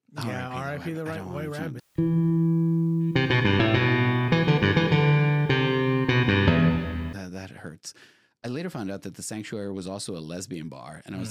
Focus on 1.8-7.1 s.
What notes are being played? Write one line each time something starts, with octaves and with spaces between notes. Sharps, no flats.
E3
C3
B2
G2
A2
B2
E3
D3
G2
E3
D3
C3
B2
G2
E2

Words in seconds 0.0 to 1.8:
Yeah, R.I.P. the I right don't white rabbit.